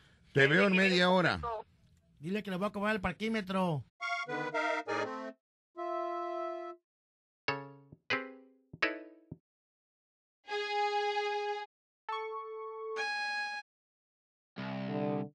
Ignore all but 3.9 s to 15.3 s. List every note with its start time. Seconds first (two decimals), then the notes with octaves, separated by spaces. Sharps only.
4.01 F5 C#6
4.28 D3 D#3 B3 B4
4.54 D#4 A#4 E5 F5
4.88 A2 D#4 G#4 A#4 D5 G#5
5.03 A3 C4
5.77 F4 E5
7.48 C#3 A4 C#5
8.10 C4 G4 G#4 B4
8.82 D#4 E4 A4 B4 C#5
10.48 G#4
12.09 A4 C#6
12.97 G#5
14.58 C2
14.89 D3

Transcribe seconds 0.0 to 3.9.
Te veo en media hora. Dile que le voy a cobrar el parquímetro.